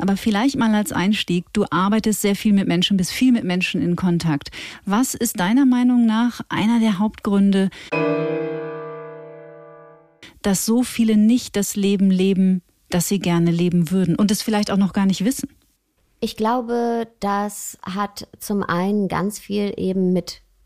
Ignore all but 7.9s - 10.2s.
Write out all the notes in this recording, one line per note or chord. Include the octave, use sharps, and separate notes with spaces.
D#3 E3 D4 E4 D#7